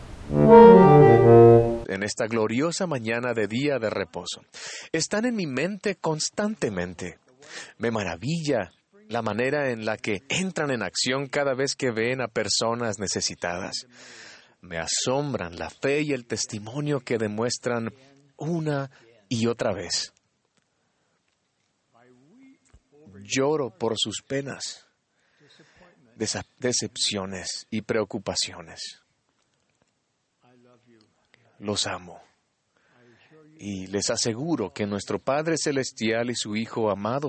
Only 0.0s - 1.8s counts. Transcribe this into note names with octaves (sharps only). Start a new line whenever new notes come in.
D2
A3
A#4
F#3
G4
D3
A#2 G4
A#2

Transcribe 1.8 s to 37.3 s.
en esta gloriosa mañana de día de reposo. Están en mi mente constantemente. Me maravilla la manera en la que entran en acción cada vez que ven a personas necesitadas. Me asombran la fe y el testimonio que demuestran una y otra vez. Lloro por sus penas decepciones y preocupaciones. Los amo. Y les aseguro que nuestro Padre Celestial y su Hijo amado